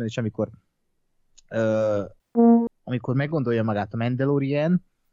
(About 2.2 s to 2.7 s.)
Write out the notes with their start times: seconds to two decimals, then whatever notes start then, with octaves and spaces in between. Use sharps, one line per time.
2.37 A#3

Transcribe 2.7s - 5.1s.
amikor meggondolja magát a Mandalorian,